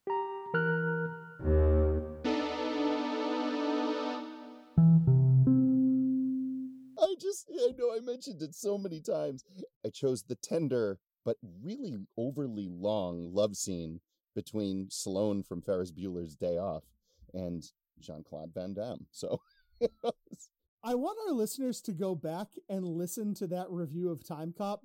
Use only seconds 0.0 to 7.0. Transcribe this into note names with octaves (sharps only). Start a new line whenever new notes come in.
G4 A#5
E3 A#4 A#5 F6 F#6
D#2
B3 D4 D#4 A4
E3
C3
C4